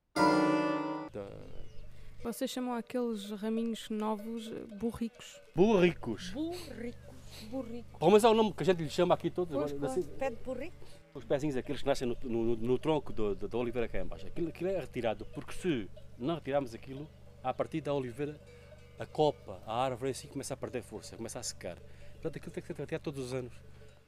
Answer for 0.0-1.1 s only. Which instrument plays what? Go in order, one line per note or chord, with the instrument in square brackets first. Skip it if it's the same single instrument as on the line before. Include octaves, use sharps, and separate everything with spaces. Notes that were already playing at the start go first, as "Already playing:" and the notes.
[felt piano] D3 D#3 F#3 [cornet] D4 [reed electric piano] D#4 C#5 [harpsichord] B4 F5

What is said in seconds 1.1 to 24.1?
Dá... Vocês chamam aqueles raminhos novos eh, burricos. Burricos. Burrico, burrico. Pelo menos é o nome que a gente lhe chama aqui todos. Pois, agora, assim, pé de burrico. os pezinhos, aqueles que nascem no, no- no tronco da oliveira cá em baixo. Aquilo, aquilo é retirado, porque se não retirarmos aquilo, a partir da oliveira, a copa, a árvore em si começa a perder força, começa a secar. Portanto, aquilo tem que ser retirado todos os anos.